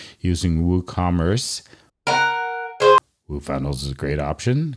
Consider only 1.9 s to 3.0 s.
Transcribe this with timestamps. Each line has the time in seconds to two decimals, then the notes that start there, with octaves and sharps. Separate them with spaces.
2.07 A#4 F#5
2.80 G#4 C5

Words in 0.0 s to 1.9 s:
using WooCommerce,